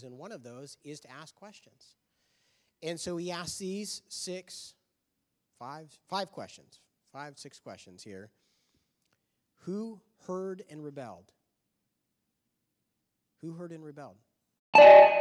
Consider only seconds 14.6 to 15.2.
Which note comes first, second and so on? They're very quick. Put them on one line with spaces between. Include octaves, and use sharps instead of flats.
A5 D5 G#5 D#5